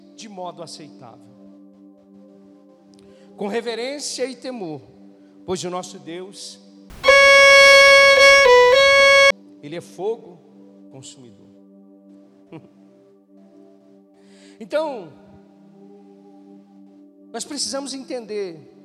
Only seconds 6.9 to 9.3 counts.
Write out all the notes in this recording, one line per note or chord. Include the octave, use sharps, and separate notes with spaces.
C#5
C#5
B4
C#5